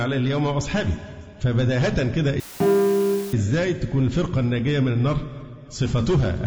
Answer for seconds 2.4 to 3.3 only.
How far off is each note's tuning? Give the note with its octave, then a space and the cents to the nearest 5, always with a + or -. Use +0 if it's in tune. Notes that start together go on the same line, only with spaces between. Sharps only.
G3 +25 E4 +0 F5 +0